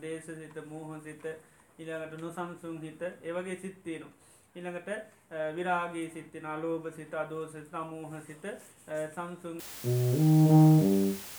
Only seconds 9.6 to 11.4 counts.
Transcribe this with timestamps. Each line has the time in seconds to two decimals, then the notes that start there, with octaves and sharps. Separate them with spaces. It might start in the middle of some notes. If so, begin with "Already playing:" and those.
9.84 B2
10.16 D#3
10.49 D#3
10.81 G2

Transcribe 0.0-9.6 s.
දේශ සිත මෝහ සිත ඉළඟට නොසන්සුන් හිත ඒවගේ සිත්තියනු. ඉළඟට විරාගේ සිත්තින අලෝභ සිත අදෝස සමූහ සිත සංසුන්